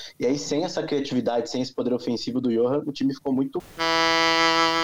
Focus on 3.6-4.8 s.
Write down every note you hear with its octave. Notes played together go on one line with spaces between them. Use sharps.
E3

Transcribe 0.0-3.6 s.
E aí, sem essa criatividade, sem esse poder ofensivo do Johan, o time ficou muito